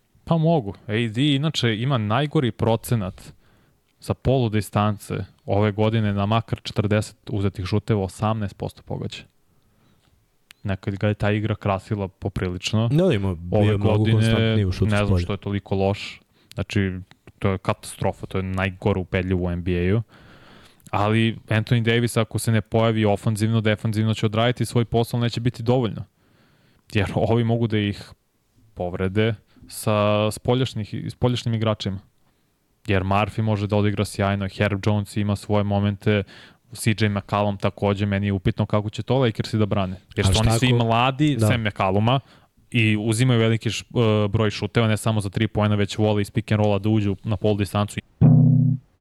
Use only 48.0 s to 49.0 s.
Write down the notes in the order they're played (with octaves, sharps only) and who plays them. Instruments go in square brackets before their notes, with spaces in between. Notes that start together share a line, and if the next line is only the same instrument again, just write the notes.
[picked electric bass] B2 D#3 A#3 B3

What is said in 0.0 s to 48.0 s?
Pa mogu. AD inače ima najgori procenat sa polu distance ove godine na makar 40 uzetih šuteva 18% pogađa. Nekad ga je ta igra krasila poprilično. Ne, ima ove godine, ne znam što je toliko loš. Znači, to je katastrofa, to je najgore upedljivo u NBA-u. Ali Anthony Davis ako se ne pojavi ofanzivno, defanzivno će odraditi svoj posao, neće biti dovoljno. Jer ovi mogu da ih povrede sa spoljašnjim igračima jer Murphy može da odigra sjajno, Herb Jones ima svoje momente, CJ McCallum takođe, meni je upitno kako će to Lakersi da brane. Jer su oni svi mladi, da. sem McCalluma, i uzimaju veliki š, uh, broj šuteva, ne samo za 3 pojena, već vole iz pick and rolla da uđu na polu distancu.